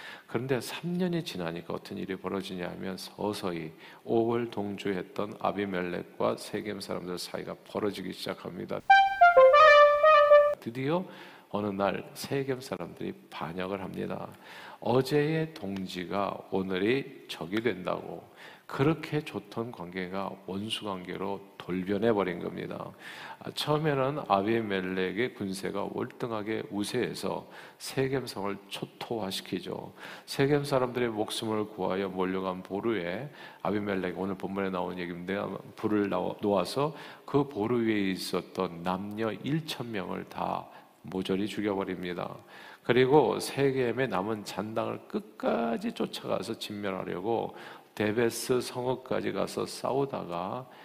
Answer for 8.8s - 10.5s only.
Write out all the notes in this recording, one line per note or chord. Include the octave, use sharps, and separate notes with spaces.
G5
F5
C5
D5
D#5
D5
D#5
D5
D5